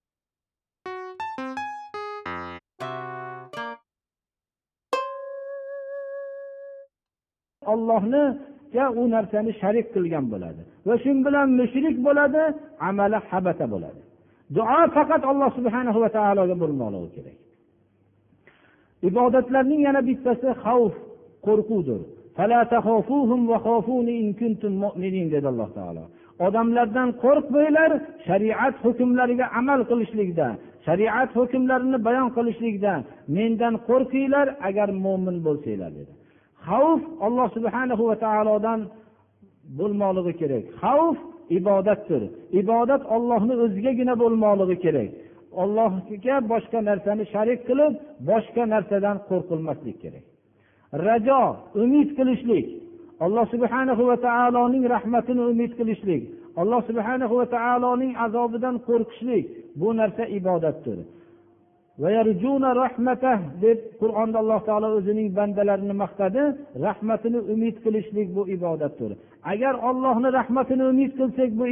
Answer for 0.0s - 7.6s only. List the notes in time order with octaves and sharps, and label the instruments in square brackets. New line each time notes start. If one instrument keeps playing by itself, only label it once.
[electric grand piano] F#4
A5
C4
G#5
G#4
F2
[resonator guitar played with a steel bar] C3 E5 [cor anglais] F#4
[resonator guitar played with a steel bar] A#3 D5
[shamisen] C5 [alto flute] C#5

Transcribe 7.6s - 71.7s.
ollohni u narsani sharik qilgan bo'ladi va shu bilan mushrik bo'ladi amali habata bo'ladi. Duo faqat alloh subhana va taologa bo'lmoqligi kerak. Ibodatlarning yana bittasi xavf qo'rquvdir. Dedi alloh taolo. Odamlardan qo'rqmanglar shariat hukmlariga amal qilishlikda shariat hukmlarini bayon qilishlikda mendan qo'rqinglar agar mo'min bo'lsanglar dedi. Xavf alloh subhana va taolodan bo'lmoqligi kerak. Xavf ibodatdir. Ibodat ollohni o'zigagina bo'lmoqligi kerak. Ollohga boshqa narsani sharik qilib boshqa narsadan qo'rqilmaslik kerak. Rajo umid qilishlik. Alloh subhanahu va taoloning rahmatini umid qilishlik. Alloh subhanahu va taoloning azobidan qo'rqishlik. Bu narsa ibodatdir. Deb qur'onda alloh taolo o'zining bandalarini maqtadi. Rahmatini umid qilishlik bu ibodatdir. Agar ollohni rahmatini umid qilsak bu